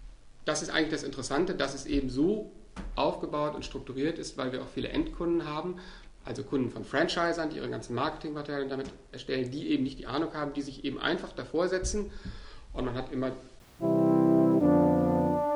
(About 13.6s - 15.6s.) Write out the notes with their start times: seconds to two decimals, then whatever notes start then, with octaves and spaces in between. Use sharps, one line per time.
13.81 C3 E3 G3 C4 E4
14.60 F2 D3 F3 B3 D4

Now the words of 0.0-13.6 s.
Das ist eigentlich das Interessante, dass es eben so aufgebaut und strukturiert ist, weil wir auch viele Endkunden haben, also Kunden von Franchisern, die ihre ganzen Marketingmaterialien damit erstellen, die eben nicht die Ahnung haben, die sich eben einfach davor setzen und man hat immer